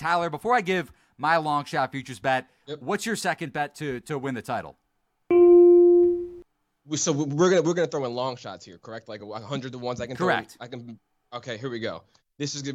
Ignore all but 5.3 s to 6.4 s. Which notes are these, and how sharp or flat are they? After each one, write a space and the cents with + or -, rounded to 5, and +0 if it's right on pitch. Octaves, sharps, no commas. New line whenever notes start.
F4 +5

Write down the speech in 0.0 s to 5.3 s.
Tyler, before I give my long shot futures bet, yep. what's your second bet to to win the title?